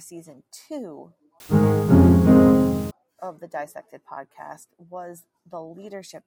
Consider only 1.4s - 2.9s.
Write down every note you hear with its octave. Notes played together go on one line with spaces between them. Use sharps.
G#2 D#3 G#3
F2 C3 F3 G#3 C#4
G#2 D#3 G#3 C4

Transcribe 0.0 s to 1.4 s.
season two